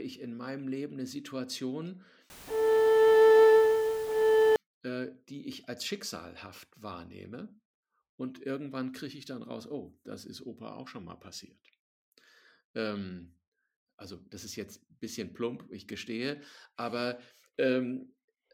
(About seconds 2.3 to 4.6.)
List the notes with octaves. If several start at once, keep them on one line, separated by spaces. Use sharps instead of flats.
A4
A4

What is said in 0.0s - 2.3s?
ich in meinem Leben eine Situation,